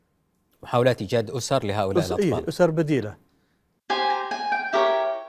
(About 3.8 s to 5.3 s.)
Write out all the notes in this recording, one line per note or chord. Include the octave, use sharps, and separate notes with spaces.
G4 C5 G#5
A#5
G#5
G5
E4 G4 A#4 C#5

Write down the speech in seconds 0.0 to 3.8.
محاولات إيجاد أسر لهؤلاء أس... إيه الأطفال. أسر بديلة.